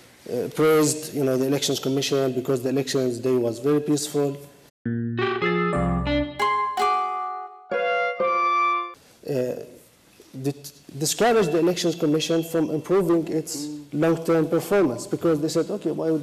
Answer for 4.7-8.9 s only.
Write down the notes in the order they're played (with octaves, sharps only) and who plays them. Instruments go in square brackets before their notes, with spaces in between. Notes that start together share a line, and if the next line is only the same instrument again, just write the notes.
[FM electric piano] A#2
[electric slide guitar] F#4 G4
[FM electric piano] F3 E6 A6 [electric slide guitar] G#4
[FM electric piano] C2 C3 D5 [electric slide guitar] F2
[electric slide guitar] D4
[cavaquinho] G#4 C6
F#4 G#4 D6
[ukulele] B4 C#5 [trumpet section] F5
[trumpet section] F4 D6 [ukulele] C5